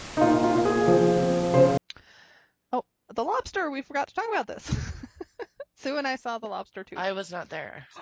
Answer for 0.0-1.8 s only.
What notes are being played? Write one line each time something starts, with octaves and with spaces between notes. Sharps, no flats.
D#4
A#2 F4
F4
A#2
G#4
F3
C4
C#3 C5